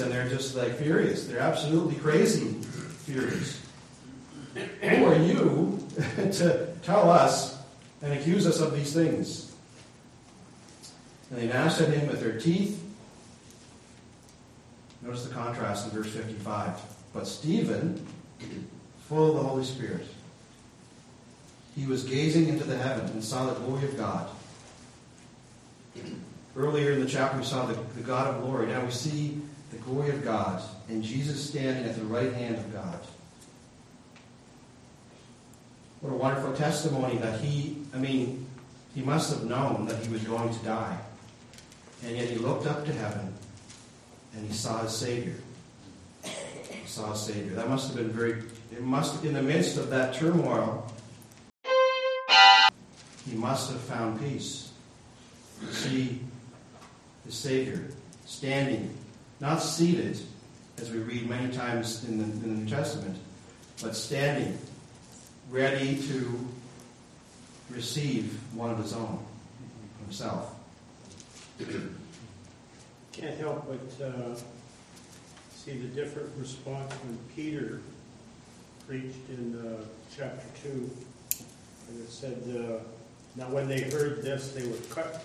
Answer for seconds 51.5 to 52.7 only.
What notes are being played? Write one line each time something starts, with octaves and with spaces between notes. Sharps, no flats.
C5
G5 A5 B5 D#6 F6 F#6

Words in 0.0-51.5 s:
and they're just like furious. They're absolutely crazy furious. Who are you to tell us and accuse us of these things? And they gnashed at him with their teeth. Notice the contrast in verse 55. But Stephen, full of the Holy Spirit, he was gazing into the heaven and saw the glory of God. Earlier in the chapter, we saw the, the God of glory. Now we see the glory of God and Jesus standing at the right hand of God. What a wonderful testimony that he, I mean, he must have known that he was going to die. And yet he looked up to heaven and he saw his Savior. He saw his Savior. That must have been very, it must, in the midst of that turmoil,